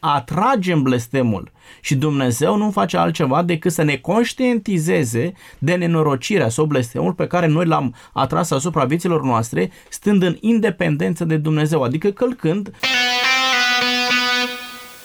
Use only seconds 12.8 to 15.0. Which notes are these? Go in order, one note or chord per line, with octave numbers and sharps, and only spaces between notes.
C4
B3
C4
B3
B3
B3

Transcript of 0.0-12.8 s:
atragem blestemul și Dumnezeu nu face altceva decât să ne conștientizeze de nenorocirea sau blestemul pe care noi l-am atras asupra vieților noastre, stând în independență de Dumnezeu, adică călcând